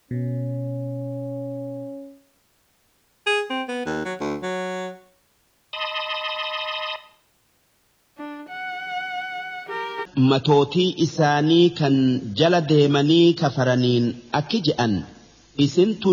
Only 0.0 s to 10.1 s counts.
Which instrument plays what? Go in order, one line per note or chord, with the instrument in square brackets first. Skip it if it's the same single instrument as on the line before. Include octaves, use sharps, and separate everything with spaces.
[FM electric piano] B2 [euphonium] C#4
[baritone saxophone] G#4
C4
B3
D#2
F#3
D2
F#3
[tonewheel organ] D#5 A5 B5 C6 D#6
[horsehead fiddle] D4
F#5
G4 A#4